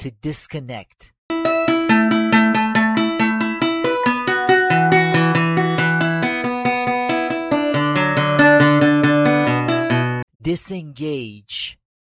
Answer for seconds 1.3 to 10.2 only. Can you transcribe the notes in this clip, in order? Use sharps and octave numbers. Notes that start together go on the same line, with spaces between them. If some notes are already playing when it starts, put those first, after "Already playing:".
Already playing: E4
E5
E4
A3
E4
A3
A3
A3
E4
A3
E4
E4
B4
B3
F#4
F#4
E3
F#4
E3
E3
F#4
E3
E4
B3
B3
B3
B3
E4
E4
D4
D3
F#3
D3
D4
D3
D3
D3
B3
B2
E4
B2